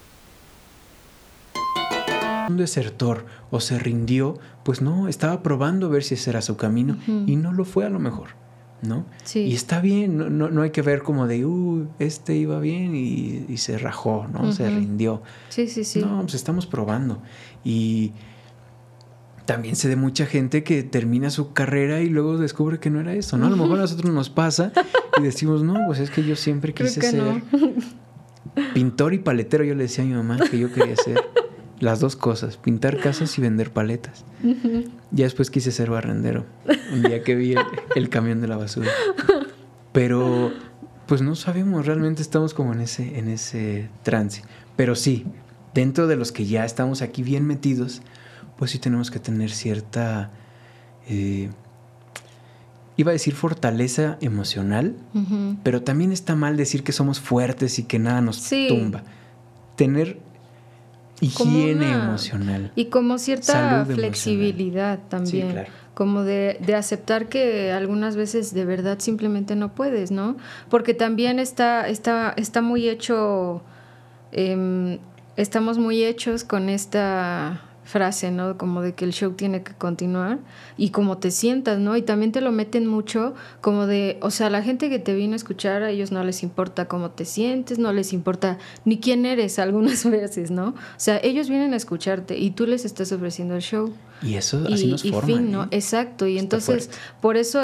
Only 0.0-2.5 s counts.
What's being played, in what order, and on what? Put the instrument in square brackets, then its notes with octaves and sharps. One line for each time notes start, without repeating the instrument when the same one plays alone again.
[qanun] C6
F5 F#5
B4 E5 B5
A4 D#5
A3